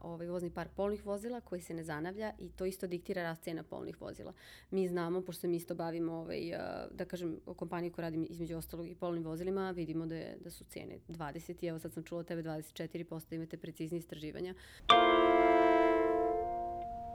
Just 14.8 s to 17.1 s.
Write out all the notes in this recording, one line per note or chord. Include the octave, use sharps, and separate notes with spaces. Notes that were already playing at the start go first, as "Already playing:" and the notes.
A#3 E4 F4 A4 C5 D6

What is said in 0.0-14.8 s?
ovaj, vozni park polnih vozila koji se ne zanavlja i to isto diktira rast cena polnih vozila. Mi znamo, pošto mi isto bavimo, ovaj, a, da kažem, o kompaniji koja radi između ostalog i polnim vozilima, vidimo da, je, da su cene 20 i evo sad sam čula tebe 24%, da imate precizni istraživanja,